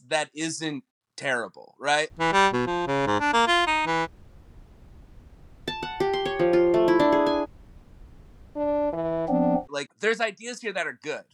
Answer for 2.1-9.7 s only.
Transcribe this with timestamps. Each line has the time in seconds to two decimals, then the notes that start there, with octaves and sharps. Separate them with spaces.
2.20 E3
2.33 G3
2.53 B2
2.67 F3
2.87 C#3
3.07 G#2
3.20 D4
3.33 A#3
3.47 F4
3.67 D#4
3.86 E3
5.68 A5
5.83 F#5
6.00 G4
6.13 C6
6.25 C#5
6.39 F3
6.53 F4
6.74 A3
6.88 E4
7.00 D4
7.12 G#4
7.26 G#5
8.56 D4
8.93 E3
9.28 F3 B3 C4 D4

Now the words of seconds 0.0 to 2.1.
that isn't terrible, right?